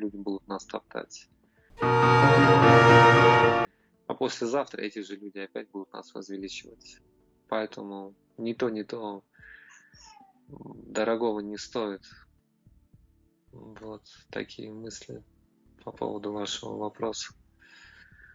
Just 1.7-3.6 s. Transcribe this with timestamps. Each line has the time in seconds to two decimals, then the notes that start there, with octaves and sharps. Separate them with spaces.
1.82 B2 A#4
2.02 B2
2.22 C#3
2.38 C#3
2.42 B2
2.62 A#2 A#4
2.89 A#2
3.16 B2
3.42 A#2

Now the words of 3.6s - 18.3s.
А послезавтра эти же люди опять будут нас возвеличивать. Поэтому ни то, ни то дорогого не стоит. Вот такие мысли по поводу вашего вопроса.